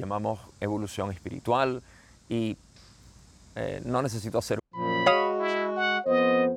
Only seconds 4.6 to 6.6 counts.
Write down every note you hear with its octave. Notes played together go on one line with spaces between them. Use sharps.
F#2 A#2 F3 B5
G#3 F#4 C#5 F5 D#6
E4
F#5
F2 B3 C5 D#5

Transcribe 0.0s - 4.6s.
llamamos evolución espiritual y eh, no necesito hacer